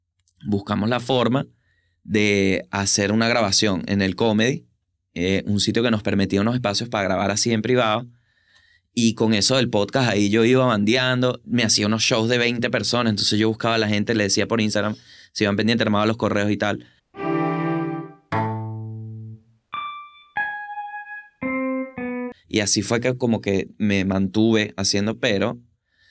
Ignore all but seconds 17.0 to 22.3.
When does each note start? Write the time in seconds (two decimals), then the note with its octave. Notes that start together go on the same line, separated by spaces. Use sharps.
17.18 D3 E3 G4
18.32 A2
19.74 D6
20.37 G#5
21.43 C4
21.98 B3